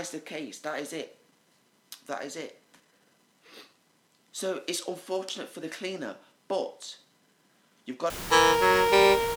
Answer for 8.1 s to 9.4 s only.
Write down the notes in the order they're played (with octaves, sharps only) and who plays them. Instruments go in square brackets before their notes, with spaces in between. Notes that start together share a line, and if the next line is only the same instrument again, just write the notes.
[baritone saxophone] E3 [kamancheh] A#4
[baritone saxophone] F#3
G3